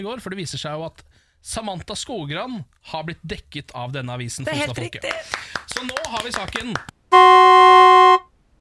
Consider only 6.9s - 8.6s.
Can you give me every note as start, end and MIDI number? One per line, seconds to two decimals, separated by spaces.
7.13 8.15 66
7.13 8.15 84